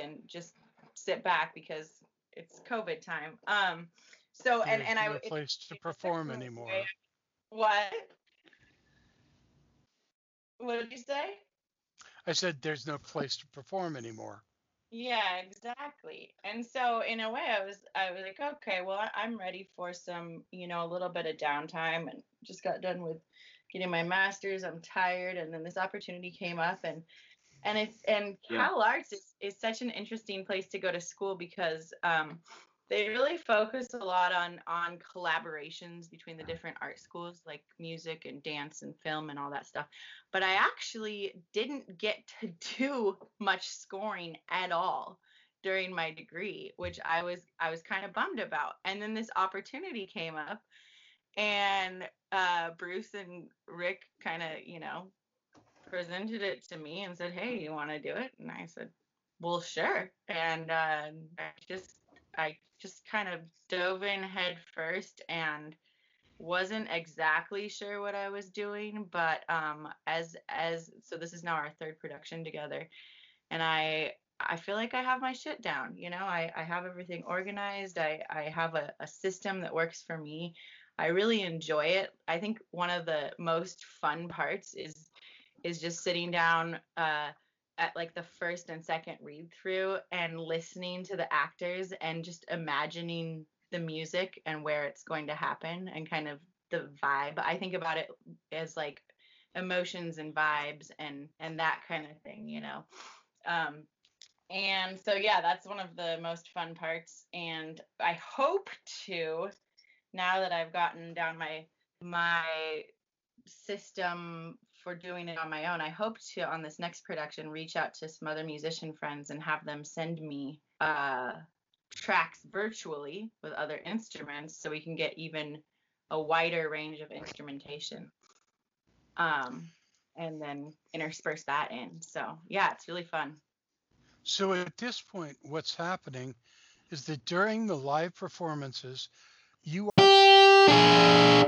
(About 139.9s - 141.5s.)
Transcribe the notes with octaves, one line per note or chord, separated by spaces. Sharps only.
G4
D4 G#4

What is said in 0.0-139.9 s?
and just sit back because it's COVID time. Um, so and There's and I no it- place to perform anymore. what? What did you say? I said there's no place to perform anymore. Yeah, exactly. And so in a way I was I was like, okay, well I- I'm ready for some, you know, a little bit of downtime and just got done with getting my masters. I'm tired and then this opportunity came up and and it's and Yeah. Cal Arts is, is such an interesting place to go to school because um they really focus a lot on on collaborations between the different art schools like music and dance and film and all that stuff. But i actually didn't get to do much scoring at all during my degree which i was i was kind of bummed about. And then this opportunity came up and uh, bruce and rick kind of you know presented it to me and said hey you want to do it? And i said well sure. And uh, i just i just kind of dove in head first and wasn't exactly sure what i was doing but um as as so this is now our third production together and i i feel like i have my shit down you know? I i have everything organized. I i have a, a system that works for me. I really enjoy it. I think one of the most fun parts is is just sitting down uh at like the first and second read through and listening to the actors and just imagining the music and where it's going to happen and kind of the vibe. I think about it as like emotions and vibes and and that kind of thing, you know. Um and so yeah, that's one of the most fun parts and I hope to now that I've gotten down my my system for doing it on my own. I hope to on this next production reach out to some other musician friends and have them send me uh, tracks virtually with other instruments so we can get even a wider range of instrumentation. Um, and then intersperse that in. So yeah, it's really fun. So at this point, what's happening is that during the live performances, you